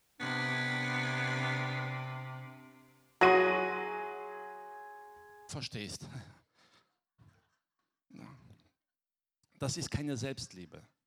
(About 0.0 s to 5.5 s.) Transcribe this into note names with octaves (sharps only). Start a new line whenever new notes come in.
C3 B3 D4
F#3 E4 F#4 G#4 C6 A#6 D#7